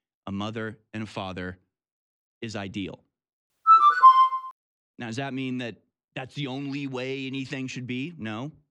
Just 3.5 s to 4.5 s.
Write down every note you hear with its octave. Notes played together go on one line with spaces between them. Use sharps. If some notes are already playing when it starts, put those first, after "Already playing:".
E6
D6
F#6
C6